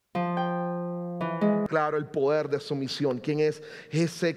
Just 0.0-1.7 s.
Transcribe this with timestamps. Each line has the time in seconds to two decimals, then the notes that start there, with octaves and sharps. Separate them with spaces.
0.15 F3
0.37 G5
1.21 E3
1.41 G#3